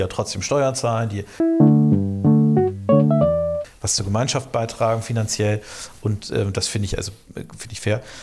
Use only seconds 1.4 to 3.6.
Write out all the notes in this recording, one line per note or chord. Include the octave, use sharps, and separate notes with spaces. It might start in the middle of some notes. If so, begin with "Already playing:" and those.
Already playing: E4
D3 A3
G2
D3 A3
G2 F#4
D3 A3 C#5
E5
E2 D5